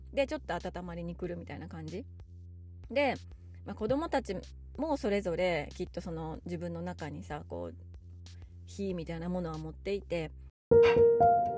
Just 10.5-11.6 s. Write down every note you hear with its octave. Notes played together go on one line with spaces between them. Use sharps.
A#4
A#4
F5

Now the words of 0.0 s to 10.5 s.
で、ちょっと温まりに来るみたいな感じ。で、まあ、子供たちもそれぞれきっとその自分の中にさこう火みたいなものは持っていて